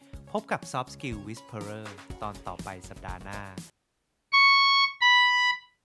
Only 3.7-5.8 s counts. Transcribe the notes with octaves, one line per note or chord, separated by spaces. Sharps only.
C#6
B5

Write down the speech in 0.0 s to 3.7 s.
พบกับ Soft Skill Whisperer ตอนต่อไปสัปดาห์หน้า